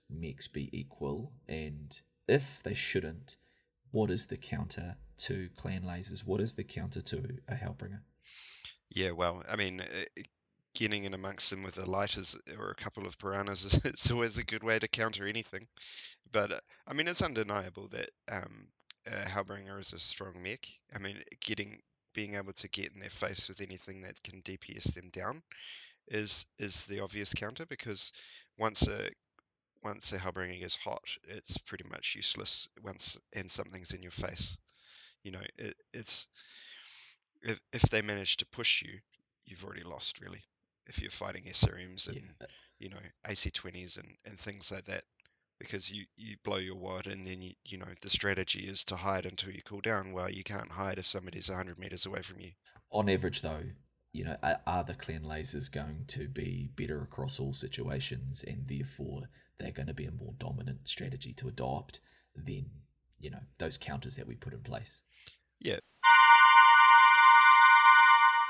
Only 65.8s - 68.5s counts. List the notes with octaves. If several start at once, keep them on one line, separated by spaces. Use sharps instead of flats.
A#5 C6 D6 F#6